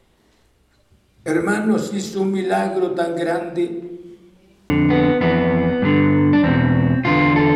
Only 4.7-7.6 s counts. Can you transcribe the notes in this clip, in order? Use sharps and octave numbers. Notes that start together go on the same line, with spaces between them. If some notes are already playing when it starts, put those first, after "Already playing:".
Already playing: F2 D3
B3
F2 E3 B3
G2 D3
D4
E2 B2 C4
E2 D3 F4
A4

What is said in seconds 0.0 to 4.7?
Hermanos, hizo un milagro tan grande.